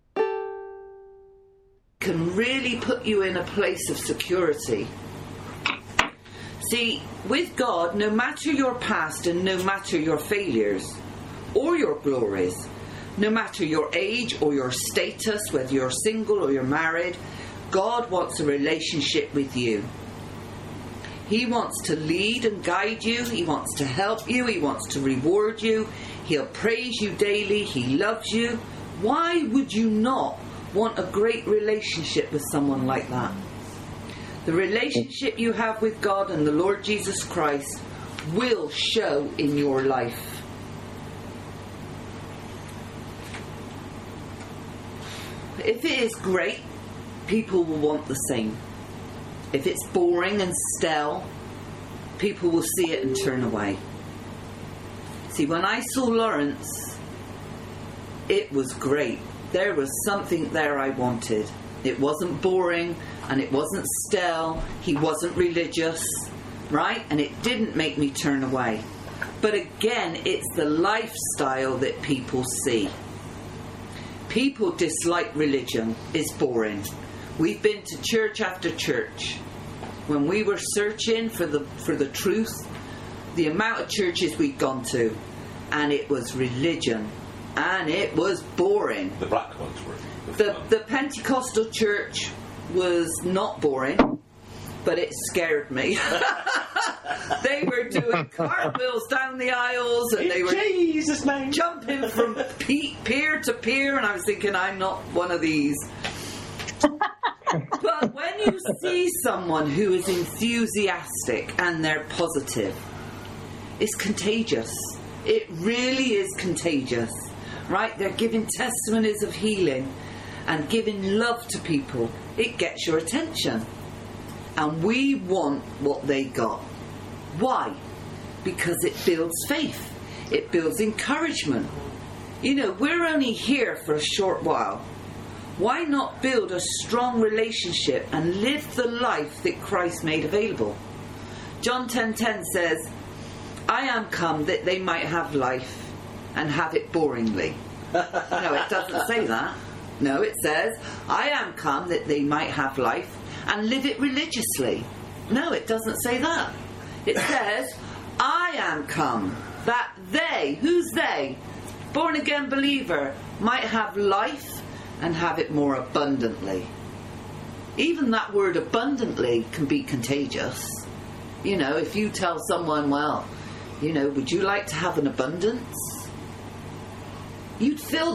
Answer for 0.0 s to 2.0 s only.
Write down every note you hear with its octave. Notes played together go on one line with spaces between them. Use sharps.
G4 A4